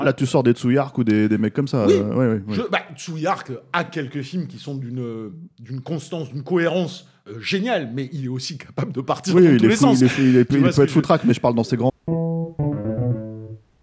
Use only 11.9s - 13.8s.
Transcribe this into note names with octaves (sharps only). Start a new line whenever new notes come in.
E3
D3
G#2
A2
B2
A2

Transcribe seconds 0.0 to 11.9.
là, tu sors des Tsuyark ou des, des mecs comme ça. Oui. euh, ouais, ouais, ouais. Je, bah, Tsuyark a quelques films qui sont d'une d'une constance, d'une cohérence euh, géniale, mais il est aussi capable de partir Oui, dans il tous est les fou, sens. il, est fou, il, est- peut être je- foutraque, mais je parle dans ses grands